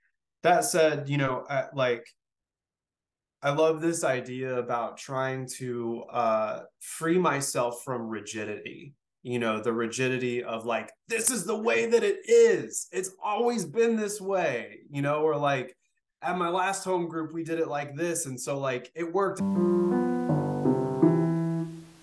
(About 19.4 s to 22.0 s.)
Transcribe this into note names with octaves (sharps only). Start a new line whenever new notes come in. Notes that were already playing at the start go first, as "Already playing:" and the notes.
Already playing: G2
F3
B3
G1
C3
E3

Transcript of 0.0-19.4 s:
that said, you know, I, like I love this idea about trying to uh, free myself from rigidity. You know, the rigidity of like this is the way that it is. It's always been this way. You know, or like at my last home group we did it like this and so like it worked